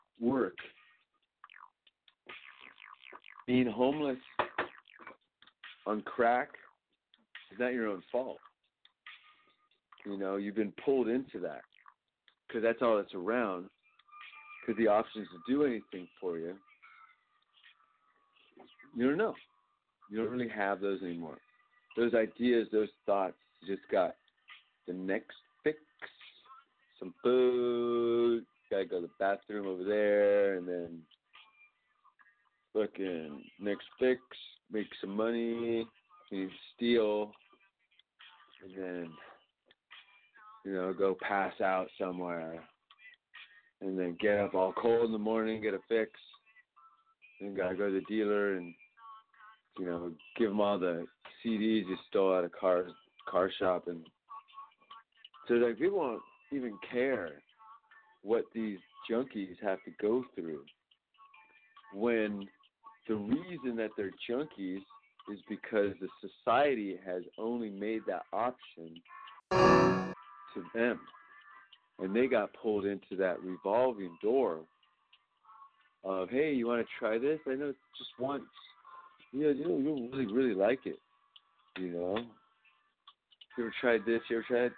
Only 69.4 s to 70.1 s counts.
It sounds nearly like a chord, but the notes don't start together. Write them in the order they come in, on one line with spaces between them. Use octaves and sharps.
F#3 B2 E3 B3 F#2